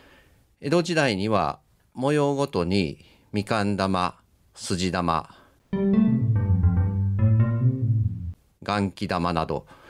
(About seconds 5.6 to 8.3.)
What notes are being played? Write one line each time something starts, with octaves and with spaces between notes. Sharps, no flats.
G3
A3
C3
A2
G2
F2
F2
G2
A2
A#2
C3
A2
F2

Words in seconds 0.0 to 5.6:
江戸時代には模様ごとにみかん玉、筋玉、